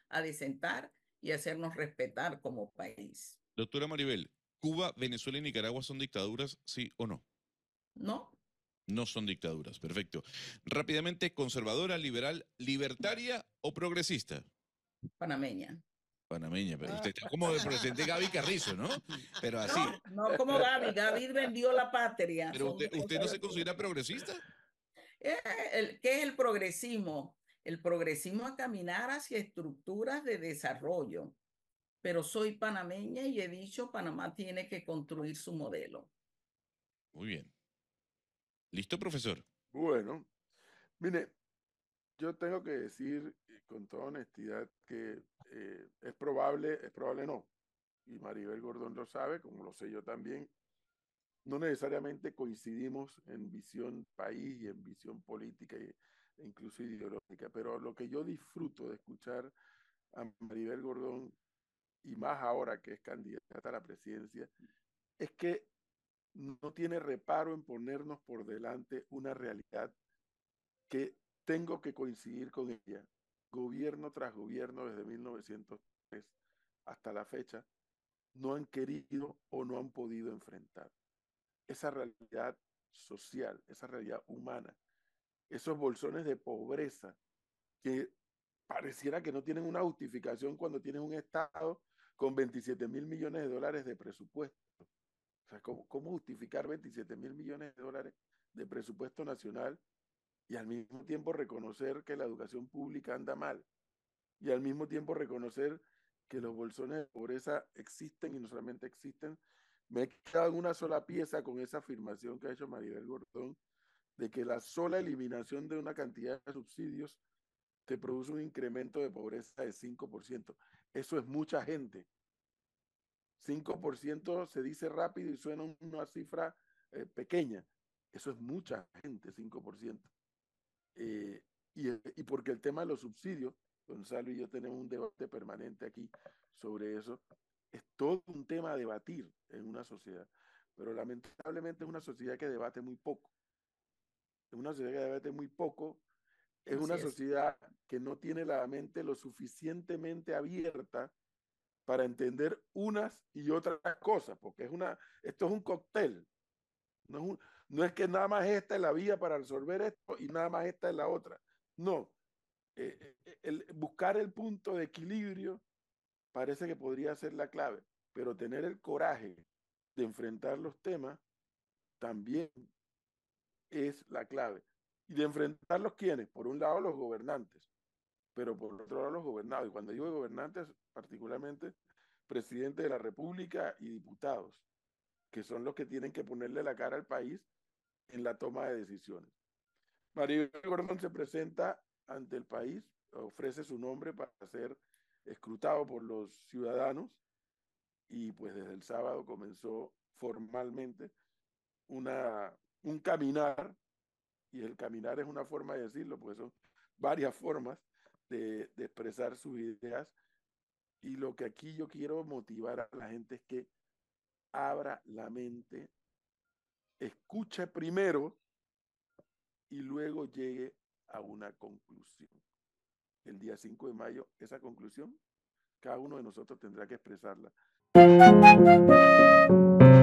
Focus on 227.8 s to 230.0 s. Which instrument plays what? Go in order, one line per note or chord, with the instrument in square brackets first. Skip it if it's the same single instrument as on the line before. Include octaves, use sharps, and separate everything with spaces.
[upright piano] F3 [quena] F5
[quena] F#5
[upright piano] G#3
[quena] G#5
[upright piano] F3
[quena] F5
[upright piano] C#4 [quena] D#5
[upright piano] C#4
F#3
C3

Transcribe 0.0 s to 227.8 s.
adecentar y hacernos respetar como país. Doctora Maribel, ¿Cuba, Venezuela y Nicaragua son dictaduras, sí o no? No. No son dictaduras, perfecto. Rápidamente, conservadora, liberal, libertaria o progresista? Panameña. Panameña, pero usted está como el presidente Gaby Carrizo, ¿no? Pero así. No, como Gaby, Gaby vendió la patria. Pero usted, no se considera progresista. Eh, ¿Qué es el progresismo? El progresismo a caminar hacia estructuras de desarrollo pero soy panameña y he dicho Panamá tiene que construir su modelo. Muy bien. ¿Listo, profesor? Bueno, mire, yo tengo que decir con toda honestidad que eh, es probable, es probable no, y Maribel Gordón lo sabe, como lo sé yo también, no necesariamente coincidimos en visión país y en visión política e incluso ideológica, pero lo que yo disfruto de escuchar a Maribel Gordón, y más ahora que es candidata a la presidencia, es que no tiene reparo en ponernos por delante una realidad que tengo que coincidir con ella. Gobierno tras gobierno desde 1903 hasta la fecha no han querido o no han podido enfrentar esa realidad social, esa realidad humana, esos bolsones de pobreza que pareciera que no tienen una justificación cuando tienen un Estado con 27 mil millones de dólares de presupuesto. O sea, ¿cómo, justificar 27 mil millones de dólares de presupuesto nacional y al mismo tiempo reconocer que la educación pública anda mal? Y al mismo tiempo reconocer que los bolsones de pobreza existen y no solamente existen, me he quedado en una sola pieza con esa afirmación que ha hecho Maribel Gordón, de que la sola eliminación de una cantidad de subsidios te produce un incremento de pobreza de 5%. Eso es mucha gente. 5% se dice rápido y suena una cifra eh, pequeña. Eso es mucha gente, 5%. Eh, y, y porque el tema de los subsidios, Gonzalo y yo tenemos un debate permanente aquí sobre eso, es todo un tema a debatir en una sociedad, pero lamentablemente es una sociedad que debate muy poco. Es una sociedad que debate muy poco, es una sociedad que no tiene la mente lo suficientemente abierta para entender unas y otras cosas, porque es una, esto es un cóctel. No es, no es que nada más esta es la vía para resolver esto y nada más esta es la otra. No. Eh, eh, el, buscar el punto de equilibrio parece que podría ser la clave, pero tener el coraje de enfrentar los temas también es la clave. ¿Y de enfrentarlos quiénes? Por un lado los gobernantes, pero por otro lado los gobernados. Y cuando digo gobernantes, particularmente presidente de la República y diputados, que son los que tienen que ponerle la cara al país en la toma de decisiones. María Gordón se presenta ante el país, ofrece su nombre para ser escrutado por los ciudadanos y pues desde el sábado comenzó formalmente una, un caminar, y el caminar es una forma de decirlo, porque son varias formas de, expresar sus ideas, y lo que aquí yo quiero motivar a la gente es que abra la mente, escuche primero y luego llegue a una conclusión el día 5 de mayo esa conclusión, cada uno de nosotros tendrá que expresarla